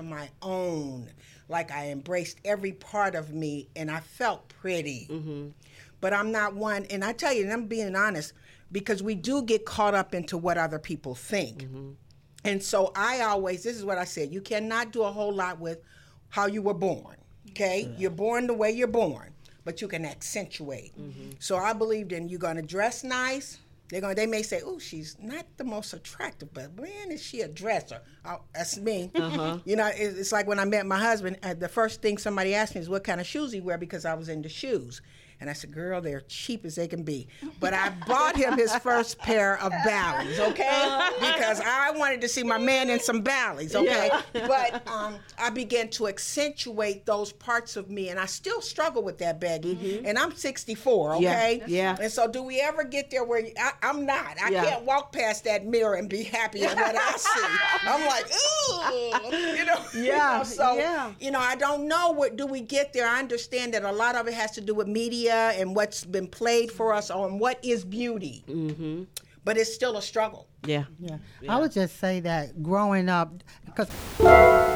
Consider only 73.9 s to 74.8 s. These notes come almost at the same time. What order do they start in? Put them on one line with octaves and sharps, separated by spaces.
A4 F#4 F5 E5 B4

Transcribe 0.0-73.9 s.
my own. Like I embraced every part of me, and I felt pretty mm-hmm. but I'm not one. And I tell you, and I'm being honest, because we do get caught up into what other people think. Mm-hmm. And so I always, this is what I said: you cannot do a whole lot with how you were born. Okay, you're born the way you're born, but you can accentuate. Mm-hmm. So I believed in you're going to dress nice. They're going. They may say, "Oh, she's not the most attractive, but man, is she a dresser?" Oh, that's me. Uh-huh. You know, it's like when I met my husband. Uh, the first thing somebody asked me is, "What kind of shoes he wear?" Because I was into shoes, and I said, "Girl, they're cheap as they can be." But I bought him his first pair of Bally's, okay? Because I wanted to see my man in some Bally's, okay? But um, I began to accentuate those parts of me, and I still struggle with that, Becky. And I'm 64, okay? yeah. yeah. And so, do we ever get there where I, I'm not? I Yeah. can't walk past that mirror and be happy at what I see. I'm like, ooh, you know. Yeah, so yeah. you know, I don't know what do we get there. I understand that a lot of it has to do with media and what's been played for us on what is beauty. Mm-hmm. But it's still a struggle. Yeah. Yeah. I would just say that growing up, because